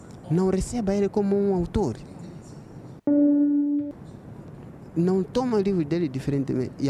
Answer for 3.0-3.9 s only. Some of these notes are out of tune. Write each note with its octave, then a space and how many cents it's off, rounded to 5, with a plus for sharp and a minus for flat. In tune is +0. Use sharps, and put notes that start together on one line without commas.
D4 -25